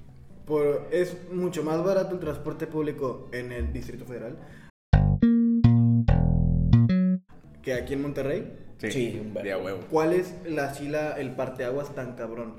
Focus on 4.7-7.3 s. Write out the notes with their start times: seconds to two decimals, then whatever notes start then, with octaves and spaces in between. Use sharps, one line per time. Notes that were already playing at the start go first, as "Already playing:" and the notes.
4.93 G1
5.23 A#3
5.64 A#2
6.08 E1
6.73 A#2
6.89 F#3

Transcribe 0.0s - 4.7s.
Por, es mucho más barato el transporte público en el Distrito Federal